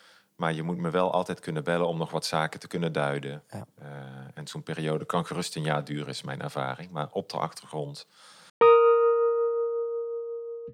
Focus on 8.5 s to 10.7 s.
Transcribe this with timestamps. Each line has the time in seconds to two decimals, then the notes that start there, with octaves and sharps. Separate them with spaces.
8.61 A#4 D#6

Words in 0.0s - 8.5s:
maar je moet me wel altijd kunnen bellen om nog wat zaken te kunnen duiden. Eh, en zo'n periode kan gerust een jaar duren, is mijn ervaring. Maar op de achtergrond